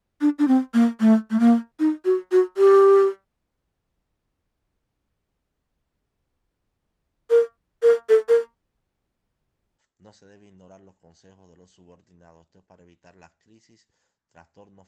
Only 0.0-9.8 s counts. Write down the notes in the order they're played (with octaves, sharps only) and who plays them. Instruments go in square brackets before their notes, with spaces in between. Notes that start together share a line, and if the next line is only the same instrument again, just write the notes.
[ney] D4
D4
C4
A#3
A3
A3
A#3
D#4
F#4
F#4
G4
A#4
A#4
A4
A#4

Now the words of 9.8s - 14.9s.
No se debe ignorar los consejos de los subordinados. Esto es para evitar las crisis, trastornos,